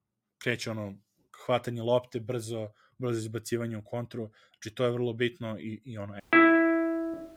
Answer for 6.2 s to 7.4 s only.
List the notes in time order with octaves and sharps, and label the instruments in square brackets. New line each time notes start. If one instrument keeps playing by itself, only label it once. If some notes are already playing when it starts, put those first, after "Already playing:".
[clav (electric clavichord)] E4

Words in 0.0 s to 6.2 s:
kreće ono hvatanje lopte, brzo, brzo izbacivanje u kontru, znači to je vrlo bitno i, i ono